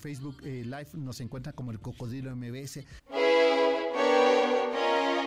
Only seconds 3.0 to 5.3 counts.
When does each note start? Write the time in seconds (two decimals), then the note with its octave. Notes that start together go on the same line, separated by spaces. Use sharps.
3.12 C#4 E4 G#4 B4 E5
3.92 B3 D4 G4 A#4 C#5
4.72 C#4 F4 A#4 D#5